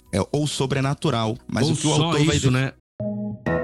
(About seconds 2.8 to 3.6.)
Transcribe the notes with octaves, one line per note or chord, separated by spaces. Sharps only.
A#2 G#3
E2 D#5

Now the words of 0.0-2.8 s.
É, ou sobrenatural natural. Mas ou o que o autor isso, vai. Né?